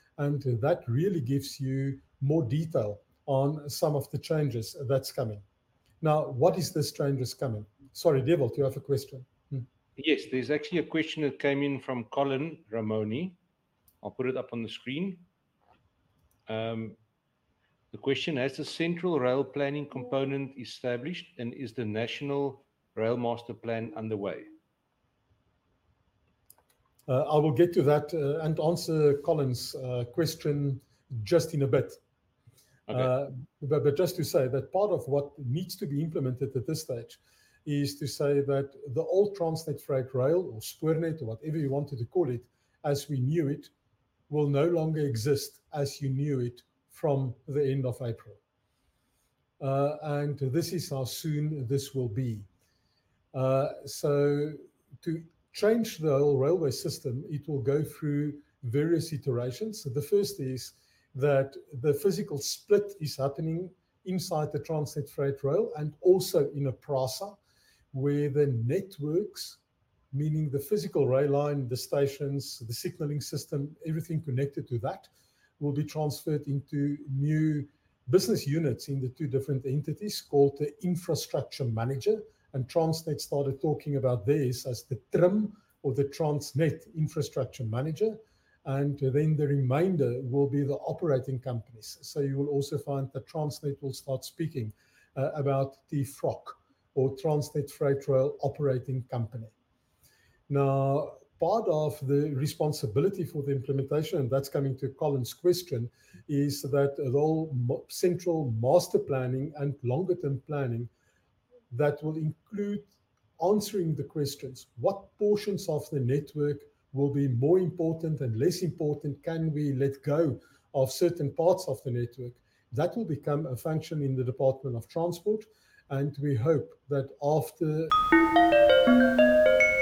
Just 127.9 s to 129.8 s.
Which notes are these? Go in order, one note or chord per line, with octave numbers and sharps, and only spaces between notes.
D#6
E4
F5
D5
C5
B3
G6
D#5
C5
C#7